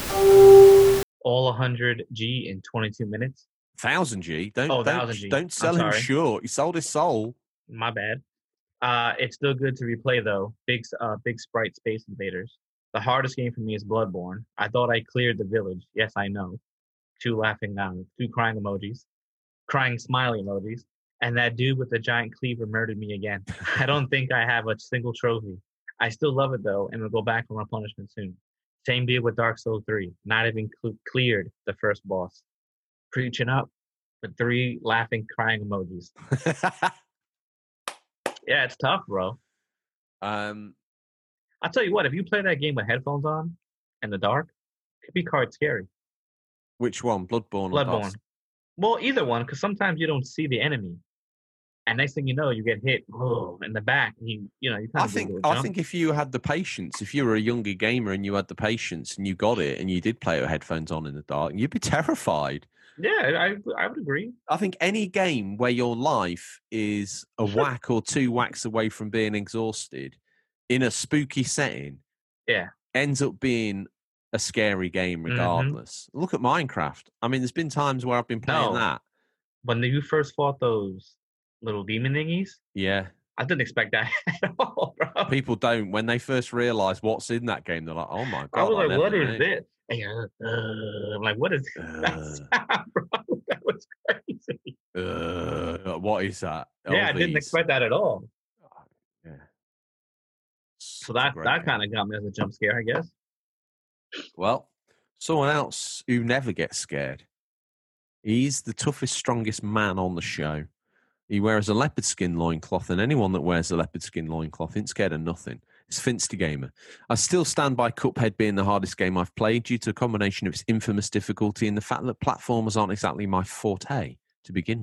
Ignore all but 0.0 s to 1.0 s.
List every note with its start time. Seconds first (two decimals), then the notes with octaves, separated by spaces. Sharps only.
0.09 G3 G4
0.31 B2
0.52 B2
0.74 B2